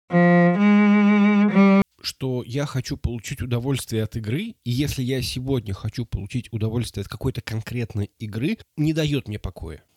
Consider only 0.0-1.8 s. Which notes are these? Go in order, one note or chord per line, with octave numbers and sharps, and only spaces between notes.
F3
G#3
G3